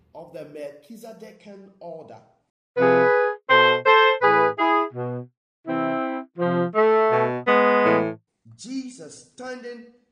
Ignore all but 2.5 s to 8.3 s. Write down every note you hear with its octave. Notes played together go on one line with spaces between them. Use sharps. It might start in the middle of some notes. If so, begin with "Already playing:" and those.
C3 F3 G#4 B4
B2 A4 C5
A4 C5
A2 E3 G#4 B4
E4 G#4
B2
C3 E3 C4 E4
C3 F3
A3
B2
G#3 B3
A2 E3